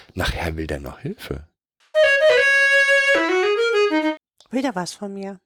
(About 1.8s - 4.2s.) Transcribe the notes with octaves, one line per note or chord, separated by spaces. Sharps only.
D#5
C#5
D#5
B4
C#5
E4
F#4
G#4
A#4
G#4
D#4
D#4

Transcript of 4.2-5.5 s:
Wieder was von mir.